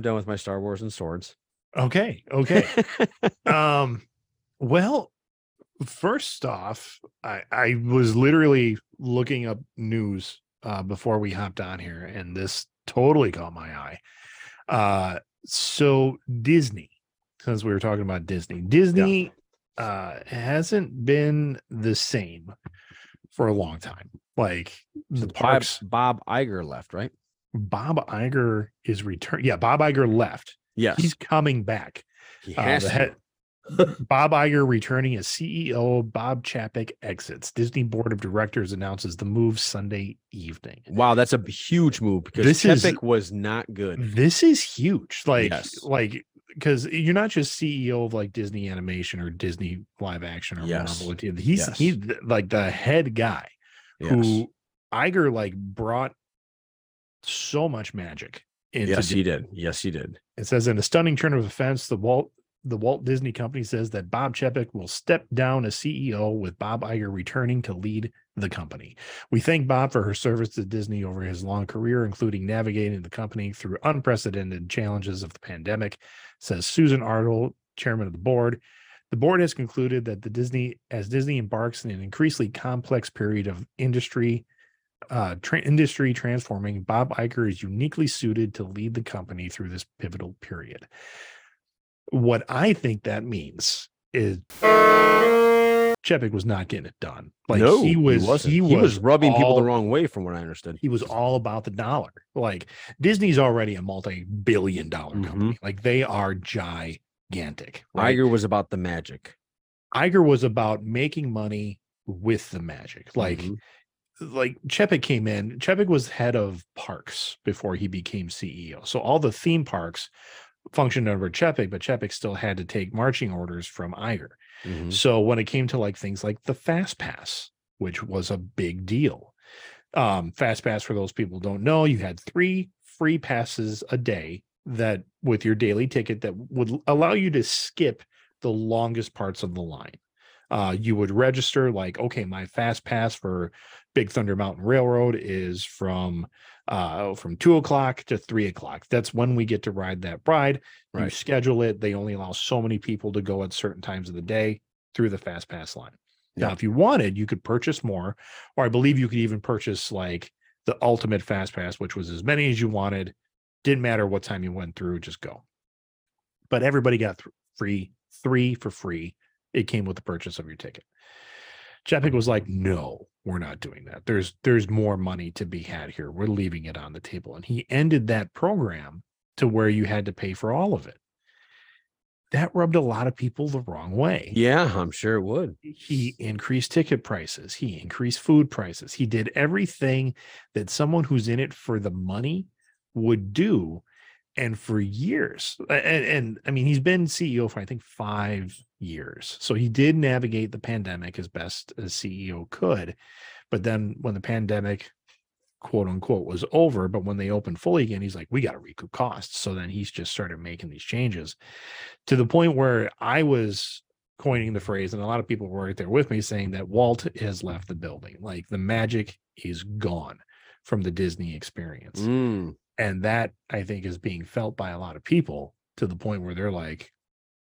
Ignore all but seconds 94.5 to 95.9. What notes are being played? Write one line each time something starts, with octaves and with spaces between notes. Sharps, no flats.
D#3 F3 A3
A#3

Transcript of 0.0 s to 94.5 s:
done with my Star Wars and swords. okay okay um well first off i i was literally looking up news uh before we hopped on here and this totally caught my eye uh so disney since we were talking about disney disney uh hasn't been the same for a long time like the Bob, parks Bob Iger left, right? Bob Iger is return. Yeah, Bob Iger left. Yes, He's coming back. he Uh, has the to. head- Bob Iger returning as CEO. Bob Chapek exits. Disney board of directors announces the move Sunday evening. Wow, that's a huge move because This is- was not good. This is huge. Like, Yes. like because you're not just CEO of like Disney Animation or Disney Live Action or Yes. whatever. He's Yes. he's like the head guy Yes. who Iger like brought so much magic into yes, Di- he did. Yes, he did. It says in a stunning turn of events, the Walt the Walt Disney Company says that Bob Chapek will step down as CEO with Bob Iger returning to lead the company. We thank Bob for her service to Disney over his long career, including navigating the company through unprecedented challenges of the pandemic, says Susan Arnold, chairman of the board. The board has concluded that the Disney, as Disney embarks in an increasingly complex period of industry, uh, tra- industry transforming, Bob Iger is uniquely suited to lead the company through this pivotal period. What I think that means is